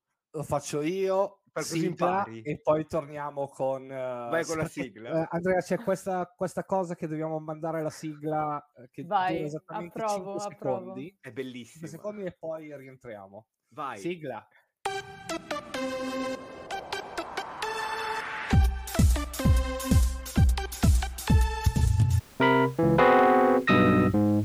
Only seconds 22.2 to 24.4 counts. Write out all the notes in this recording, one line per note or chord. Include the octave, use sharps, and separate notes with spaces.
C3 A#4 B5
C#2 E3
B3 C4 F#4 G#4 B4
B1 G2 B2 D#6 E6 A#6
G#2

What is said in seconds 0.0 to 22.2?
lo faccio io Per così impari. e poi torniamo con eh, Vai con la sigla. eh, Andrea c'è questa, questa cosa che dobbiamo mandare la sigla eh, che Vai, dura esattamente approvo, 5 approvo. secondi È 5 bellissimo. secondi e poi rientriamo Vai. sigla